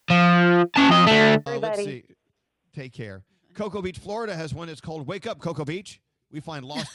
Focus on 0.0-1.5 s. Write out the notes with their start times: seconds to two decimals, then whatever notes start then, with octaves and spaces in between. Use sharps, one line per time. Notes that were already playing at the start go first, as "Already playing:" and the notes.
0.10 F3
0.76 C#4 A5
0.89 F2 D#5
1.07 D3 A3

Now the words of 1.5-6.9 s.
everybody. Let's see. Take care. Cocoa Beach, Florida has one. It's called Wake Up Cocoa Beach. We find lost